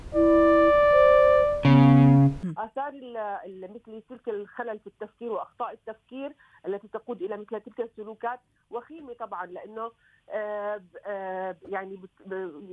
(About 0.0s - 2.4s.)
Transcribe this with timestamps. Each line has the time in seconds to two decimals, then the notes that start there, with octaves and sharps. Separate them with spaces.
0.15 E4 D5
0.92 C5
1.65 C#3 B3